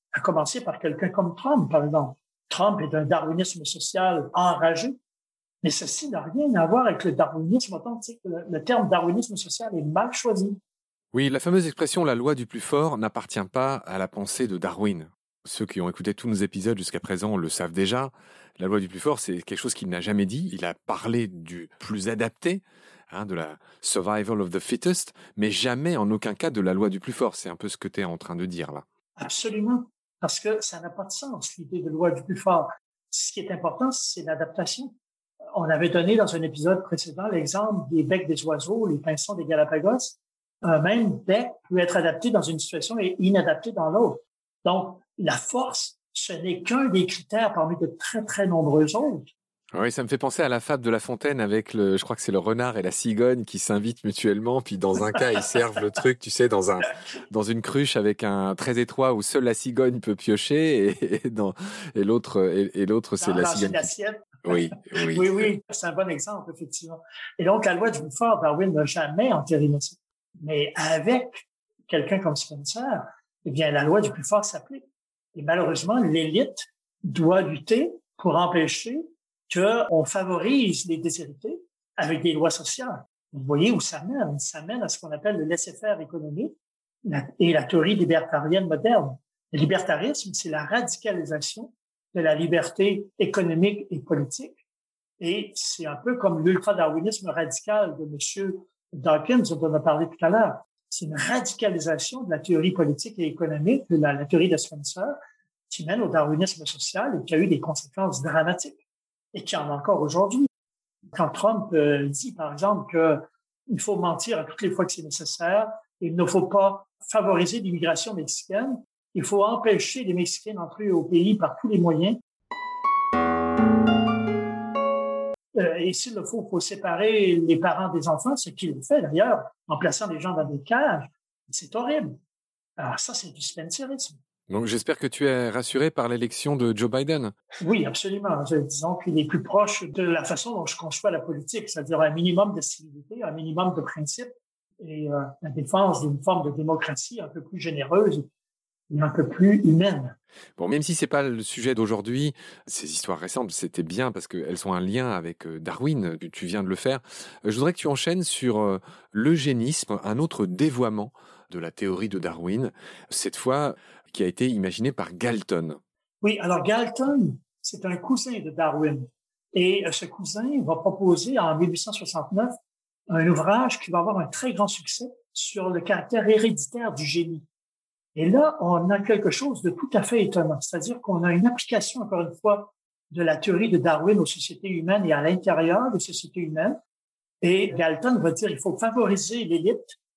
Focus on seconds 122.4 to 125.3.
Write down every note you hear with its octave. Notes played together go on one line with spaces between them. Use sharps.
B5
C#6
E2
A2
F5
D6
G#4
C#5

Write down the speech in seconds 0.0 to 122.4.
à commencer par quelqu'un comme Trump, par exemple. Trump est d'un darwinisme social enragé, mais ceci n'a rien à voir avec le darwinisme authentique. Le, le terme darwinisme social est mal choisi. Oui, la fameuse expression la loi du plus fort n'appartient pas à la pensée de Darwin. Ceux qui ont écouté tous nos épisodes jusqu'à présent le savent déjà. La loi du plus fort, c'est quelque chose qu'il n'a jamais dit. Il a parlé du plus adapté, hein, de la survival of the fittest, mais jamais en aucun cas de la loi du plus fort. C'est un peu ce que tu es en train de dire là. Absolument, parce que ça n'a pas de sens, l'idée de loi du plus fort. Ce qui est important, c'est l'adaptation. On avait donné dans un épisode précédent l'exemple des becs des oiseaux, les pinsons des Galapagos. Un même bec peut être adapté dans une situation et inadapté dans l'autre. Donc, la force, ce n'est qu'un des critères parmi de très, très nombreux autres. Oui, ça me fait penser à la fable de La Fontaine avec le, je crois que c'est le renard et la cigogne qui s'invitent mutuellement, puis dans un cas ils servent le truc, tu sais, dans un, dans une cruche avec un très étroit où seule la cigogne peut piocher et, dans, et l'autre, et, l'autre c'est la cigogne. Oui, oui. oui, oui, c'est un bon exemple effectivement. Et donc la loi du plus fort, Darwin n'a jamais entériné ça, mais avec quelqu'un comme Spencer, eh bien la loi du plus fort s'applique. Et malheureusement, l'élite doit lutter pour empêcher qu'on favorise les déshérités avec des lois sociales. Vous voyez où ça mène? Ça mène à ce qu'on appelle le laisser-faire économique et la théorie libertarienne moderne. Le libertarisme, c'est la radicalisation de la liberté économique et politique. Et c'est un peu comme l'ultra-darwinisme radical de M. Dawkins dont on a parlé tout à l'heure c'est une radicalisation de la théorie politique et économique, de la, théorie de Spencer, qui mène au darwinisme social et qui a eu des conséquences dramatiques et qui en a encore aujourd'hui. Quand Trump euh, dit, par exemple, qu'il faut mentir à toutes les fois que c'est nécessaire, il ne faut pas favoriser l'immigration mexicaine, il faut empêcher les Mexicains d'entrer au pays par tous les moyens,